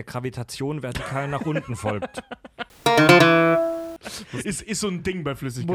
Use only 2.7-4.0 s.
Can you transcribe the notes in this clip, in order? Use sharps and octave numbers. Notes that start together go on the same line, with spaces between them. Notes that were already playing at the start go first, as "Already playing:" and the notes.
A#3
D#3
F3
E3